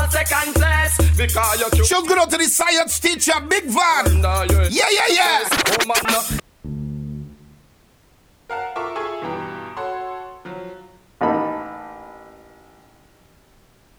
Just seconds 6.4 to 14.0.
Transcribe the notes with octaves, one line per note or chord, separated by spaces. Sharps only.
D2
A#4 F5 F#5 A5
F4 A4 A#4 E5 C#6 D6
F4 G#4 A4 E5 G#5 C#6
G2 B2 E3 G4 A#5
F#4 A4 C#5 C6
F3 F#3
A1 A#3 D#4 A5 B5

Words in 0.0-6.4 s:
second place because you're. Should go to the science teacher, Big Van. Yeah, yeah, yeah.